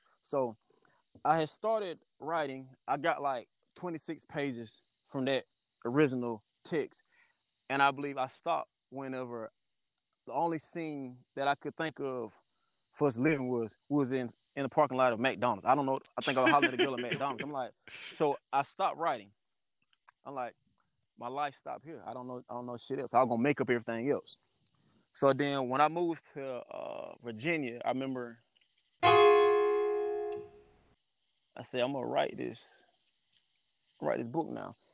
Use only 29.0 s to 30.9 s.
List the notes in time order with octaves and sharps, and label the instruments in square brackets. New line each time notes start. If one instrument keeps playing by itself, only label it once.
[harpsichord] F4 F#4 G#4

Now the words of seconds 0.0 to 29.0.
So I had started writing. I got like 26 pages from that original text, and I believe I stopped whenever the only scene that I could think of for us living was was in in the parking lot of McDonald's. I don't know. I think I was hollering at a girl at McDonald's. I'm like, so I stopped writing. I'm like, my life stopped here. I don't know. I don't know shit else. I'm gonna make up everything else. So then when I moved to uh, Virginia, I remember